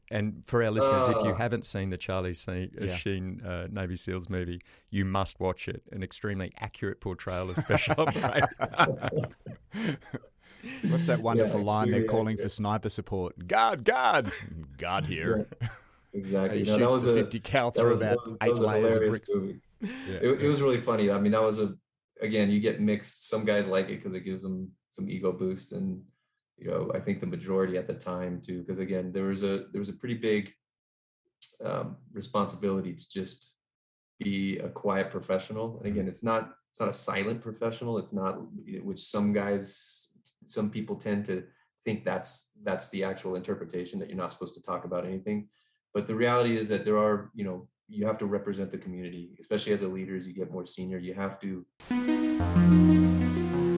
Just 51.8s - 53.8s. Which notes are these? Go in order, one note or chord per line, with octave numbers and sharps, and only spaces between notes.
B3
D#4
D#4
F2
F3
D#4
D#4
F3
B3
F4
C#3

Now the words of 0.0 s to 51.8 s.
And for our listeners, uh, if you uh. haven't seen the Charlie Sheen, uh, yeah. Sheen uh, Navy SEALs movie, you must watch it. An extremely accurate portrayal of special operators. What's that wonderful yeah, line they're calling accurate. for sniper support? Guard, guard, guard here. Yeah, exactly. He no, that was a fifty cal through about eight layers of bricks. Movie. Yeah. It, it was really funny. I mean, that was a again, you get mixed. Some guys like it because it gives them some ego boost, and you know, I think the majority at the time too, because again, there was a there was a pretty big um, responsibility to just be a quiet professional. And again, it's not it's not a silent professional. It's not which some guys, some people tend to think that's that's the actual interpretation that you're not supposed to talk about anything. But the reality is that there are, you know, you have to represent the community, especially as a leader. As you get more senior, you have to